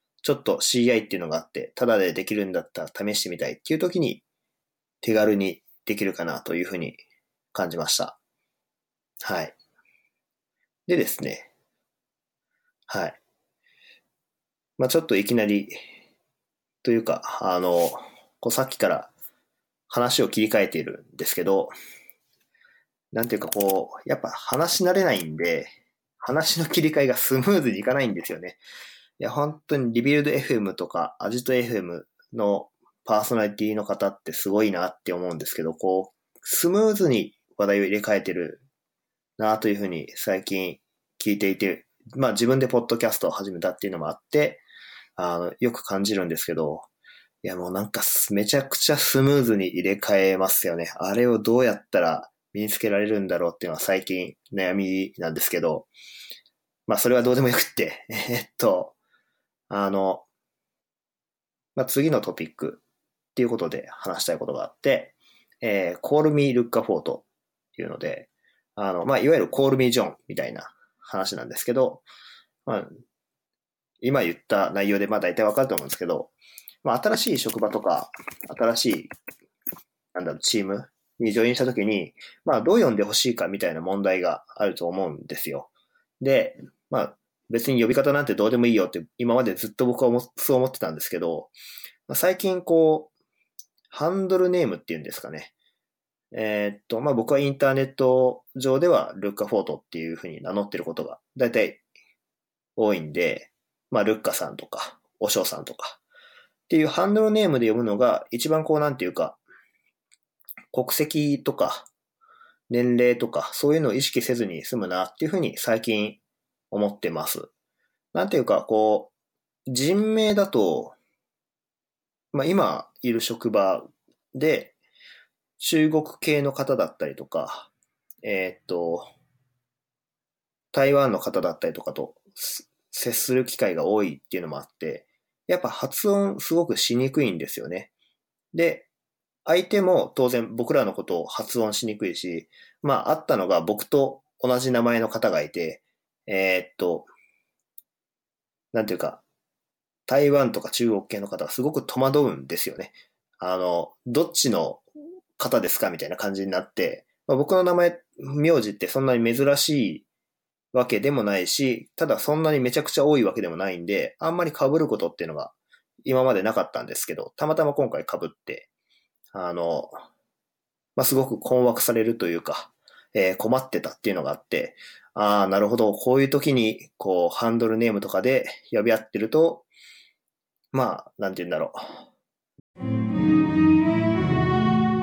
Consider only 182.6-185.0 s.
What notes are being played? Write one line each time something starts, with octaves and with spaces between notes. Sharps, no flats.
A2 F#3 C4
D#2 C#3 F#3 D#4
F#2 E3 D#4
A2 F#3 E4
E2 C3 D#3 F#4
A2 E3